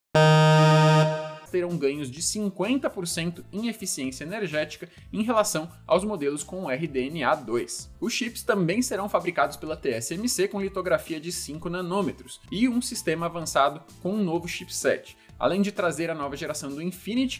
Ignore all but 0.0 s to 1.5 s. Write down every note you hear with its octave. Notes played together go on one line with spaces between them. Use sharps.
D#3 D#4